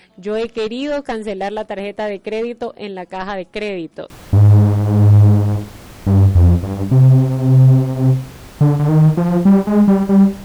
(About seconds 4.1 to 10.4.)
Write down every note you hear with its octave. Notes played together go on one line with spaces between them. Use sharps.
G2
G#2
G2
F2
G2
C3
D3
D3
D#3
F3
G3
G#3
G3
G3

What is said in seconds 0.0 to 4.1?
yo he querido cancelar la tarjeta de crédito en la caja de crédito.